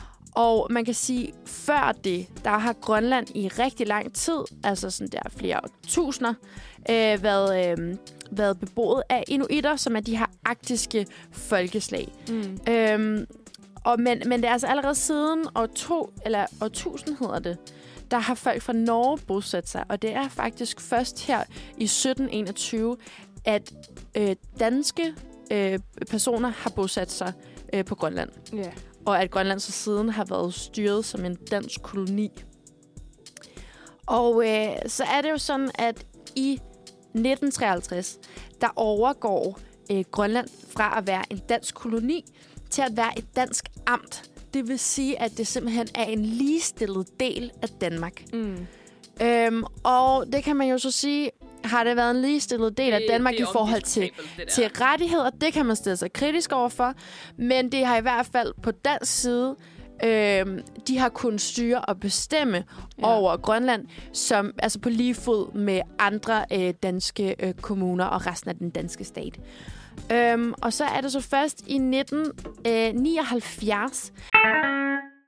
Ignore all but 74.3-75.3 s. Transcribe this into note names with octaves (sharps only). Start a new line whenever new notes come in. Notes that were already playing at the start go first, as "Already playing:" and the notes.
A4
A3
D#4
C#4